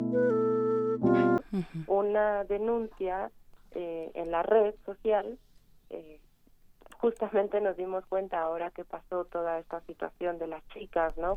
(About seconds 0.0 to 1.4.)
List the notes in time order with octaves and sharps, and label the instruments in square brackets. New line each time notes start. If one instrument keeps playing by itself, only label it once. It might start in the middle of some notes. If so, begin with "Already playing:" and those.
Already playing: [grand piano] B2 A3 E4
[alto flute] B4
A4
[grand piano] B2 G3 C4 [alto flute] F4